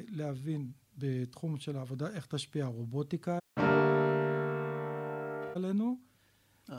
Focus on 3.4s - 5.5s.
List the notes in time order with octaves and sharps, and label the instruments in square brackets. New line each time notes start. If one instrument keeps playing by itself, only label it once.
[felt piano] D3 G3 A3 A#3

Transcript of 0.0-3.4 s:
להבין בתחום של העבודה איך תשפיע הרובוטיקה